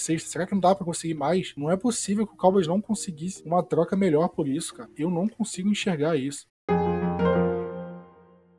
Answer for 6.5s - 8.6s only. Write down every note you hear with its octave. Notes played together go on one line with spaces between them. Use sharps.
F2 G#4
F3
F2
F2 A#4
C5
F3 A#4